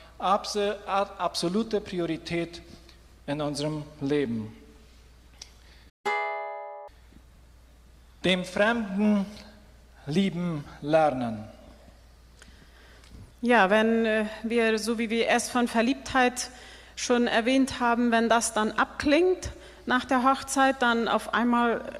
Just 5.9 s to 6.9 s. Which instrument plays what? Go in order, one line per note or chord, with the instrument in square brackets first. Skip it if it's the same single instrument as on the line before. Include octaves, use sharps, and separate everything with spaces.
[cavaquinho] G#4 B4 D5 E5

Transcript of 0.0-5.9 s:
absolute Priorität in unserem Leben.